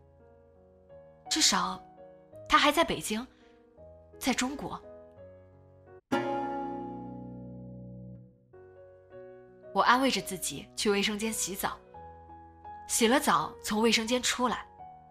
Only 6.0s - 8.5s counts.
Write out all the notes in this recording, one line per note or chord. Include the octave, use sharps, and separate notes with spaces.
B1 C#4 F4 D5 G#5 A#5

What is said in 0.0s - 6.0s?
至少，他还在北京，在中国。